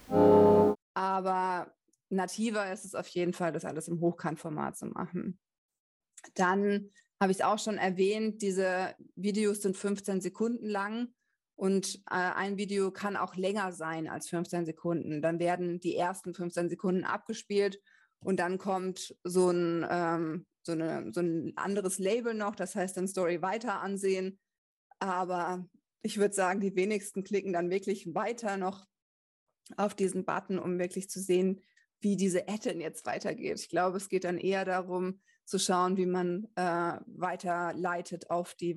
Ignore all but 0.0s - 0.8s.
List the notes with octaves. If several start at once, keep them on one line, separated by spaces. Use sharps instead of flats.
G2 F3 G#3 C4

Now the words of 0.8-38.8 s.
Aber nativer ist es auf jeden Fall, das alles im Hochkantformat zu machen. Dann habe ich es auch schon erwähnt, diese Videos sind 15 Sekunden lang und äh, ein Video kann auch länger sein als 15 Sekunden. Dann werden die ersten 15 Sekunden abgespielt und dann kommt so ein, ähm, so, eine, so ein anderes Label noch, das heißt dann Story weiter ansehen. Aber ich würde sagen, die wenigsten klicken dann wirklich weiter noch auf diesen Button, um wirklich zu sehen, wie diese denn jetzt weitergeht. Ich glaube, es geht dann eher darum, zu schauen, wie man äh, weiterleitet auf die